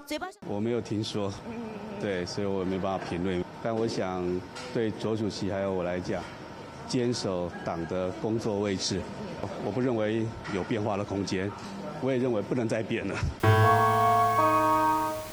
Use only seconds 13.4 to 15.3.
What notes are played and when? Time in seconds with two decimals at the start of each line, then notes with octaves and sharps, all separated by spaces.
13.43 A2
13.64 A#3 C#6
14.38 D#4